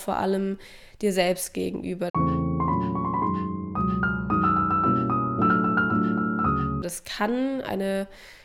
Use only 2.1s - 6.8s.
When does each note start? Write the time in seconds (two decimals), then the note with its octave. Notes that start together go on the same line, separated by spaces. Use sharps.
2.15 E2 C#3 E3 A3 C4 C#6
2.60 C6
2.68 A#2 F#3 A3 C#4 F4 B5
2.95 C#6
3.05 C6
3.14 B5
3.22 F#2 D#3 G#3 C6
3.75 C#2 B2 F#3 D#6
4.03 F6
4.30 F#2 D#3 G#3 D#6
4.44 E6
4.56 E6
4.71 E6
4.83 B2 G3 A#3 C#4 E4 E6
5.10 D#6
5.37 A2 F#3 A3 D4 F4 E6
5.50 F6
5.64 E6
5.77 F6
5.90 A2 F#3 A3 D4 F4 E6
6.17 E6
6.39 E6
6.44 D2 C#3 F#3 D#6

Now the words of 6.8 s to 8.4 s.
Das kann eine,